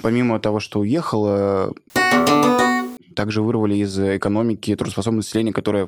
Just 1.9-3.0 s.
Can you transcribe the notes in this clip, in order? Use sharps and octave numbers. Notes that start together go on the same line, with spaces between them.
F#4
E2
D3
B3
F#4